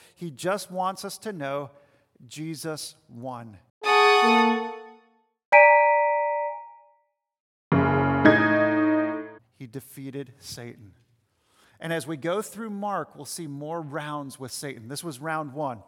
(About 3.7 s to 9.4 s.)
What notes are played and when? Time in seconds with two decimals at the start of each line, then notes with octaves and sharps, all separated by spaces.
3.84 G#4 F#5 A5 C#6 D#6
4.23 A#3 A4
5.52 D5 G#5 A#5 B6 D7 D#7
7.72 F#1 C#3
8.24 A2 D#4 G#6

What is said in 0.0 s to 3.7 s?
He just wants us to know Jesus won.